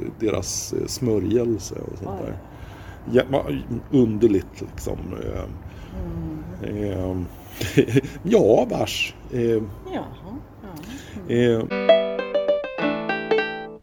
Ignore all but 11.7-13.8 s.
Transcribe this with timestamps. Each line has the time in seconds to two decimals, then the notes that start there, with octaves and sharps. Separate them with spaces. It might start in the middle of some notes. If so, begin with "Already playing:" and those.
Already playing: G3 B3
11.89 E5
12.19 C5
12.34 D5
12.48 D5
12.64 C5
12.78 E3 A3 D4 A4
13.09 G4
13.31 A4
13.38 G4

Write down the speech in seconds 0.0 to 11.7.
deras smörjelse och sånt där. Ja, underligt liksom. Mm. ja, vars. Ja. Mm.